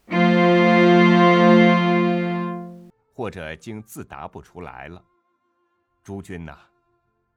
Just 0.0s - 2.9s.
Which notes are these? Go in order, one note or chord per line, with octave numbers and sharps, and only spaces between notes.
F3 A3 F4 C5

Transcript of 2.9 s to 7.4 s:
或者竟自答不出来了。诸君呐，